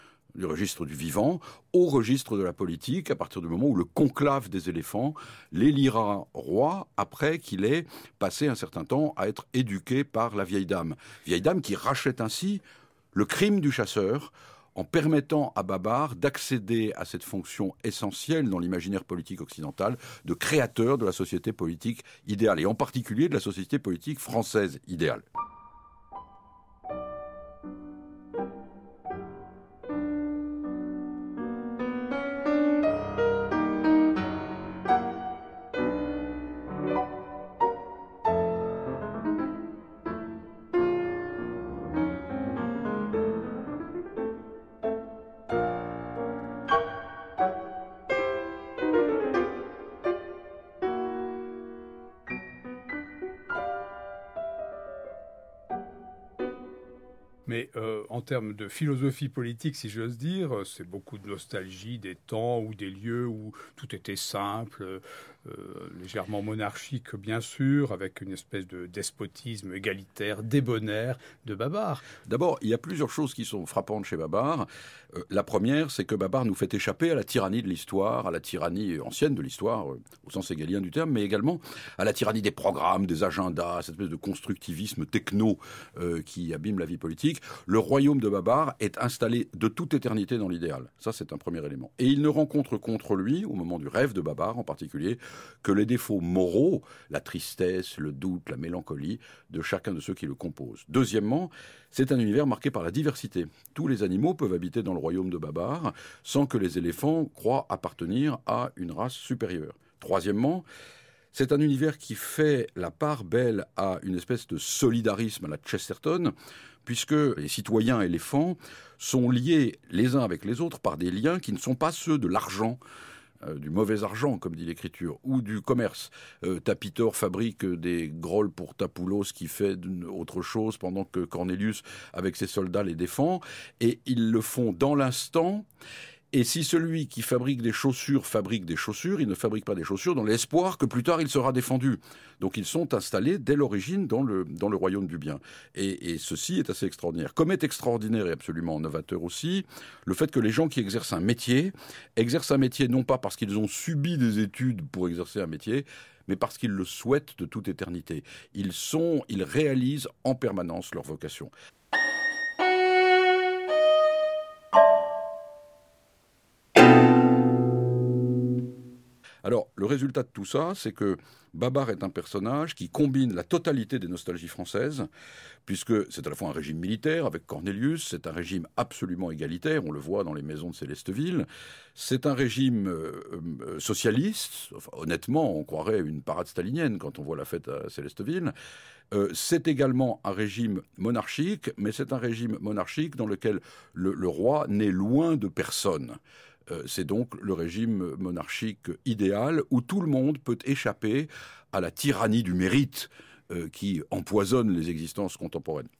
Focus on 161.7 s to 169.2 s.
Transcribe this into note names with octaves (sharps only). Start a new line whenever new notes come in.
A#6
F#4
D#5
D5 E5 A5 C6 D6
B2 C4 D#4 F4 A4 F5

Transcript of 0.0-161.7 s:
du registre du vivant au registre de la politique à partir du moment où le conclave des éléphants l'élira roi après qu'il ait passé un certain temps à être éduqué par la vieille dame. Vieille dame qui rachète ainsi le crime du chasseur en permettant à Babar d'accéder à cette fonction essentielle dans l'imaginaire politique occidental de créateur de la société politique idéale, et en particulier de la société politique française idéale. En termes de philosophie politique, si j'ose dire, c'est beaucoup de nostalgie des temps ou des lieux où tout était simple, euh, légèrement monarchique bien sûr, avec une espèce de despotisme égalitaire, débonnaire de Babar. D'abord, il y a plusieurs choses qui sont frappantes chez Babar. Euh, la première, c'est que Babar nous fait échapper à la tyrannie de l'histoire, à la tyrannie ancienne de l'histoire, euh, au sens égalien du terme, mais également à la tyrannie des programmes, des agendas, cette espèce de constructivisme techno euh, qui abîme la vie politique. Le royaume de Babar est installé de toute éternité dans l'idéal. Ça, c'est un premier élément. Et il ne rencontre contre lui, au moment du rêve de Babar en particulier, que les défauts moraux, la tristesse, le doute, la mélancolie de chacun de ceux qui le composent. Deuxièmement, c'est un univers marqué par la diversité. Tous les animaux peuvent habiter dans le royaume de Babar sans que les éléphants croient appartenir à une race supérieure. Troisièmement, c'est un univers qui fait la part belle à une espèce de solidarisme à la Chesterton, puisque les citoyens éléphants sont liés les uns avec les autres par des liens qui ne sont pas ceux de l'argent, euh, du mauvais argent, comme dit l'écriture, ou du commerce. Euh, Tapitor fabrique des grolles pour Tapoulos qui fait autre chose pendant que Cornelius, avec ses soldats, les défend, et ils le font dans l'instant. Et si celui qui fabrique des chaussures fabrique des chaussures, il ne fabrique pas des chaussures dans l'espoir que plus tard il sera défendu. Donc ils sont installés dès l'origine dans le, dans le royaume du bien. Et, et ceci est assez extraordinaire. Comme est extraordinaire et absolument novateur aussi, le fait que les gens qui exercent un métier, exercent un métier non pas parce qu'ils ont subi des études pour exercer un métier, mais parce qu'ils le souhaitent de toute éternité. Ils sont, ils réalisent en permanence leur vocation.